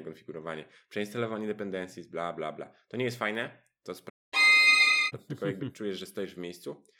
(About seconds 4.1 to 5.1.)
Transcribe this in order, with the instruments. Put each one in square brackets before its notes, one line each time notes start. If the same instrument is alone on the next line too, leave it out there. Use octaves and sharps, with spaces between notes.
[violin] D#6 C7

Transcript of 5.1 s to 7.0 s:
tylko jakby czujesz, że stoisz w miejscu.